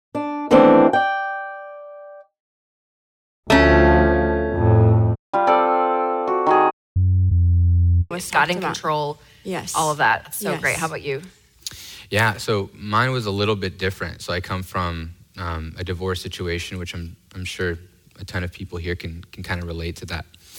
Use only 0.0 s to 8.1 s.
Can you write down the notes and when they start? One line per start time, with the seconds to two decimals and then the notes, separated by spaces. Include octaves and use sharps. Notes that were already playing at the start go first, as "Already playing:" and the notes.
0.15 D4
0.51 D#2 E3 A3 B3 C4 D4
0.93 D5 G5
3.50 D2 F3 A3 C#4
4.53 F2 A2
5.33 G3 F4
5.47 C4 A4 D5
6.27 F#4
6.47 D#3 F#4 G#4
6.96 F#2
7.31 F2